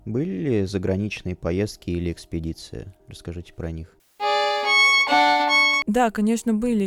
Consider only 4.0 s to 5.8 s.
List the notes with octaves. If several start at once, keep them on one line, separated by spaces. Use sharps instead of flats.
G#4 D5
C#6
D4 F#5
C#6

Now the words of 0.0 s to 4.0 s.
Были ли заграничные поездки или экспедиции? Расскажите про них.